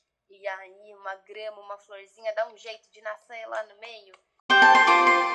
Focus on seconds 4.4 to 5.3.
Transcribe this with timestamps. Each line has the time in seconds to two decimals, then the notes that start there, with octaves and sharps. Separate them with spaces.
4.50 G4 C5 G5
4.62 A5
4.75 C6
4.87 F4 C5 D6
5.07 C6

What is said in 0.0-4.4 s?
E aí uma grama, uma florzinha dá um jeito de nascer lá no meio.